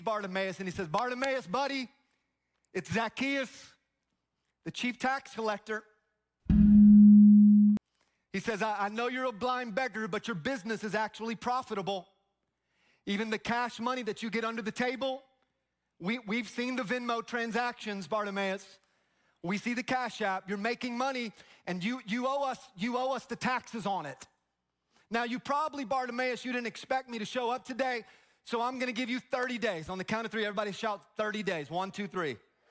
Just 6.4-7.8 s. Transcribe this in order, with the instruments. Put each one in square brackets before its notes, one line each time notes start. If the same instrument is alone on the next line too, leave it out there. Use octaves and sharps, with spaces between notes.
[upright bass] G#3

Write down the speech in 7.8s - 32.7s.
He says, I, I know you're a blind beggar, but your business is actually profitable. Even the cash money that you get under the table, we, we've seen the Venmo transactions, Bartimaeus. We see the Cash App, you're making money, and you, you, owe us, you owe us the taxes on it. Now, you probably, Bartimaeus, you didn't expect me to show up today, so I'm gonna give you 30 days. On the count of three, everybody shout 30 days. One, two, three.